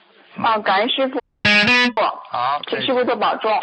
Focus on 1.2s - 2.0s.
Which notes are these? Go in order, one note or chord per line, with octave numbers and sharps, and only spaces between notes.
G#3
B3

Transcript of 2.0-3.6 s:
好。请师傅多保重。